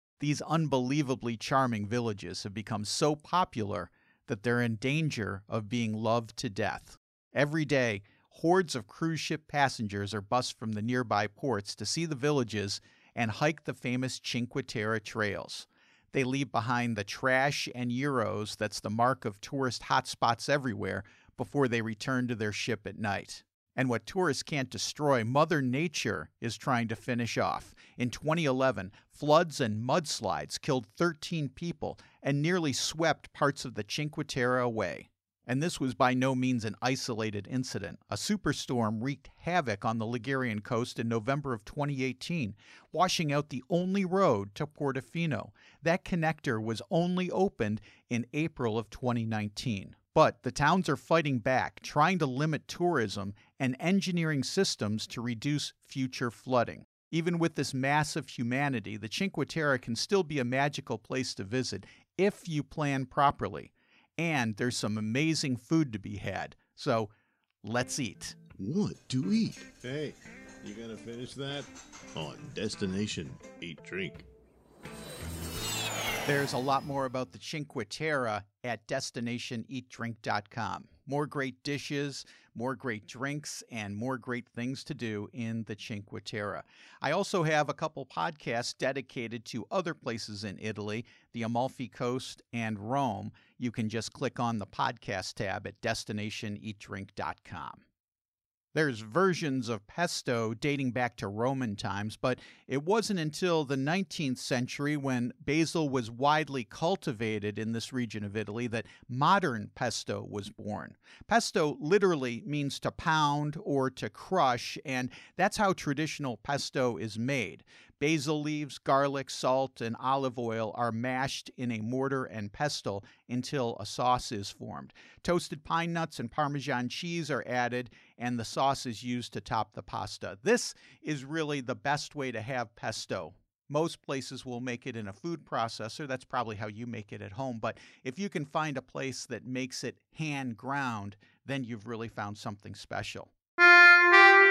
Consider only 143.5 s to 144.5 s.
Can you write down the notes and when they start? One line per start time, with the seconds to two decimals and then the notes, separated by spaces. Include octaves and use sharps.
143.59 F4
144.13 G4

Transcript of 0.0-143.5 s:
These unbelievably charming villages have become so popular that they're in danger of being loved to death. Every day, hordes of cruise ship passengers are bussed from the nearby ports to see the villages and hike the famous Cinque Terre trails. They leave behind the trash and Euros that's the mark of tourist hotspots everywhere before they return to their ship at night. And what tourists can't destroy, Mother Nature is trying to finish off. In 2011, floods and mudslides killed 13 people and nearly swept parts of the Cinque Terre away. And this was by no means an isolated incident. A superstorm wreaked havoc on the Ligurian coast in November of 2018, washing out the only road to Portofino. That connector was only opened in April of 2019. But the towns are fighting back, trying to limit tourism and engineering systems to reduce future flooding. Even with this mass of humanity, the Cinque Terre can still be a magical place to visit if you plan properly and there's some amazing food to be had. So let's eat. What to eat? Hey, you gonna finish that? On Destination Eat Drink. There's a lot more about the Cinque Terre at destinationeatdrink.com. More great dishes, more great drinks, and more great things to do in the Cinque Terre. I also have a couple podcasts dedicated to other places in Italy, the Amalfi Coast and Rome. You can just click on the podcast tab at destinationeatdrink.com. There's versions of pesto dating back to Roman times, but it wasn't until the 19th century when basil was widely cultivated in this region of Italy that modern pesto was born. Pesto literally means to pound or to crush, and that's how traditional pesto is made. Basil leaves, garlic, salt, and olive oil are mashed in a mortar and pestle until a sauce is formed. Toasted pine nuts and Parmesan cheese are added, and the sauce is used to top the pasta. This is really the best way to have pesto. Most places will make it in a food processor. That's probably how you make it at home. But if you can find a place that makes it hand ground, then you've really found something special.